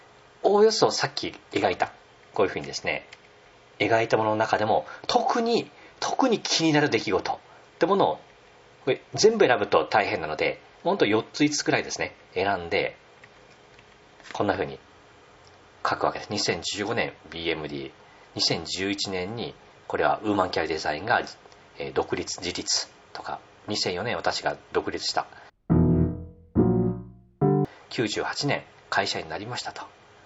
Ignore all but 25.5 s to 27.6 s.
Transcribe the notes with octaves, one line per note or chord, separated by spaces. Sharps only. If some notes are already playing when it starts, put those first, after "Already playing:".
F1 E2 B2
A#1 A#2 F#3
D3 G3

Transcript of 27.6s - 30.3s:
98年会社になりましたと。